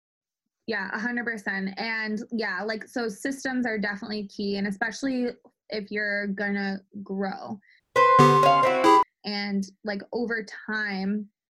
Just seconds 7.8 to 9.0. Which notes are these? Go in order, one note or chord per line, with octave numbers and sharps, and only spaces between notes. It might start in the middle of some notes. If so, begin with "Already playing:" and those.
B4 C5 C6
D3 B3 G4
C#4 F5
C4 E4 F#4
E4 G4 G#4 B5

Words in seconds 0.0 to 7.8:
Yeah, a hundred percent. And yeah, like so systems are definitely key. And especially if you're gonna grow